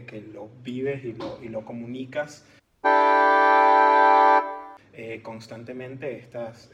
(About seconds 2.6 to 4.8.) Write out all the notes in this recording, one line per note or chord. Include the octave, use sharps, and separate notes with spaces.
D4 E4 G4 A4 G5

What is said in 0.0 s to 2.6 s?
que lo vives y lo, y lo comunicas